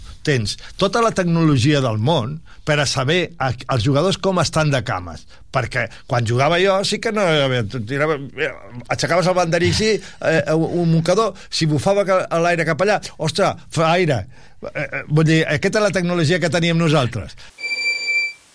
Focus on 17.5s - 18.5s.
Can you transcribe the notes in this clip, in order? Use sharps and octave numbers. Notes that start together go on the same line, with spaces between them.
D7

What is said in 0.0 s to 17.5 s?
tens tota la tecnologia del món per a saber a, els jugadors com estan de cames perquè quan jugava jo sí que no tirava, aixecaves el banderí així eh, un mocador si bufava l'aire cap allà ostres, fa aire eh, eh, vull dir, aquesta és la tecnologia que teníem nosaltres.